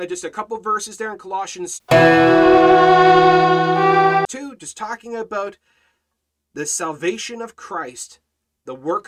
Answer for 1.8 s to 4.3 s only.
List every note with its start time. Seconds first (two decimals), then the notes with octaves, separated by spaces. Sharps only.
1.91 E3 F#4
3.79 G4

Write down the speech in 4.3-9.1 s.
2, just talking about the salvation of Christ, the work